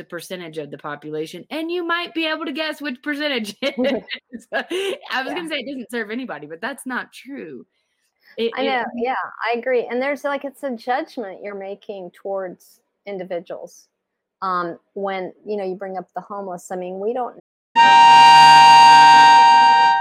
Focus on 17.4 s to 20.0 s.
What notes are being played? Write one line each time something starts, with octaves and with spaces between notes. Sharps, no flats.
G5 A#5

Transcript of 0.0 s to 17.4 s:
a percentage of the population and you might be able to guess which percentage i was yeah. going to say it doesn't serve anybody but that's not true. It, i know it, yeah i agree and there's like it's a judgment you're making towards individuals um, when you know you bring up the homeless. I mean we don't